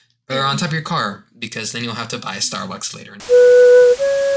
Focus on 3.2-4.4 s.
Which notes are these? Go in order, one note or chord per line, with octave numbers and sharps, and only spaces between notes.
B4
C#5